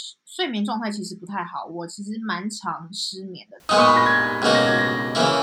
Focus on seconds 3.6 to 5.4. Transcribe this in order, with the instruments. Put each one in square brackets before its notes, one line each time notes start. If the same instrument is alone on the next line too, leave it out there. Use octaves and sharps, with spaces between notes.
[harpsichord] A#2 G#3 B3 D#4 [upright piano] D#6
[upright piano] C#6
B5
A#6
G#6
[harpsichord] C#2 B2 A#3 D#4 F#4
[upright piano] A#6
G#6
A#6
[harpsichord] C#3 E3 A#3 E4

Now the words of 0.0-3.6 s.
睡眠状态其实不太好，我其实蛮常失眠的。